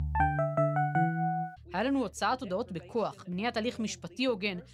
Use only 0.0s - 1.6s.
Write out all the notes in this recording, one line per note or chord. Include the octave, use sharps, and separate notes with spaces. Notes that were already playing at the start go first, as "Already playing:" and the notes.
Already playing: D2
A5
D3 G5
E5
D3 E5
F#5
E3 F#5